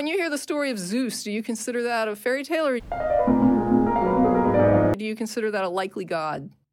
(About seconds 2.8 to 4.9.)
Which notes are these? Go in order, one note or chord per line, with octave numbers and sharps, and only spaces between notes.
F5
D#5
D5
B4
A#2 A#4
A#2
G#3
A#2
A#3 A#4
F5
F#3 B4
B2
G#4
F#3 A#4
G#2 B4
D5
G#2
D#5
F3 F5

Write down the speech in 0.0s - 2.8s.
when you hear the story of Zeus, do you consider that a fairy tale or